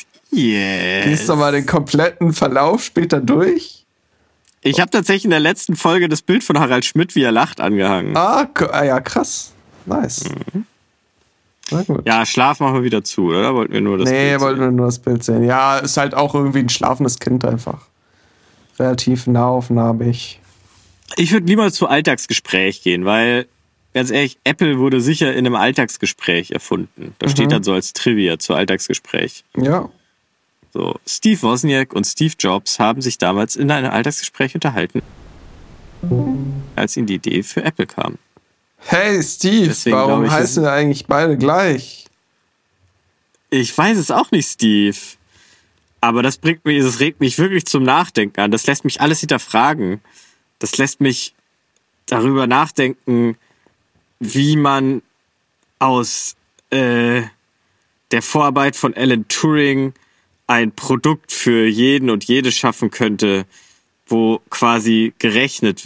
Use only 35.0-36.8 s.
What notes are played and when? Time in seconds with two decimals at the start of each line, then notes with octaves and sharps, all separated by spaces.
36.03 F3
36.11 B2
36.19 D4
36.27 C4
36.35 C#3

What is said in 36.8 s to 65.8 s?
als ihnen die Idee für Apple kam. Hey Steve, Deswegen warum ich, heißen wir eigentlich beide gleich? Ich weiß es auch nicht, Steve. Aber das bringt mich, das regt mich wirklich zum Nachdenken an. Das lässt mich alles hinterfragen. Das lässt mich darüber nachdenken, wie man aus äh, der Vorarbeit von Alan Turing ein Produkt für jeden und jede schaffen könnte, wo quasi gerechnet